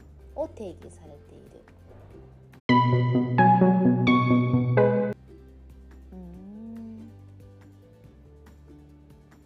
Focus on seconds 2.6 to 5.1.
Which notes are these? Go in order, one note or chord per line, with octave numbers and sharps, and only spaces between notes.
B2 B5
B2
B2
F#3 G#5
F#3
B2
B2 C#6
B2
B2
G#3 B4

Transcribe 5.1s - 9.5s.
うん。なん